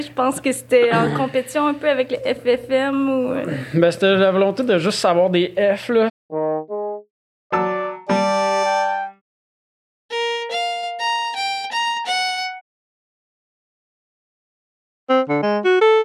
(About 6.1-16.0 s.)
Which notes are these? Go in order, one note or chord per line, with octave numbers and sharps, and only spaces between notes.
D#3
G#3
F#3 D5 A5 E6
G3 G4 D5 A5
G5
A#4
F5
A#5
G5
A#5
F#5
C4
D3
G#3
F#4
A4